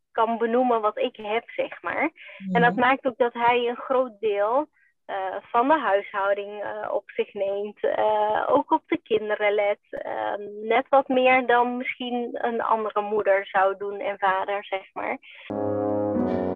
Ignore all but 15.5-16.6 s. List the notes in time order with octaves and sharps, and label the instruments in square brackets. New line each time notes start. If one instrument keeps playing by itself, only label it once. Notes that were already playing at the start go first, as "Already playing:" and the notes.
Already playing: [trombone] G#2 [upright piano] C#4
[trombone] F#2 [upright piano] B3